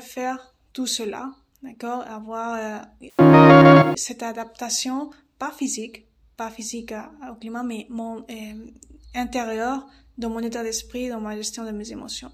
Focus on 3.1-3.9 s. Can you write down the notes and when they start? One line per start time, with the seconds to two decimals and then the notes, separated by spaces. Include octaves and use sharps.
3.19 D#3 C#4 F4
3.33 A#4 D#5
3.50 C#5 F5
3.65 C#5 F5
3.76 F5